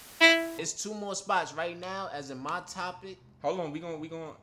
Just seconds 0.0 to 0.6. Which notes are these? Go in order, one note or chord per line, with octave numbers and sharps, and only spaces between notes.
E4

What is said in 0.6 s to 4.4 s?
It's two more spots right now. As in my topic, Hold on, we going we going.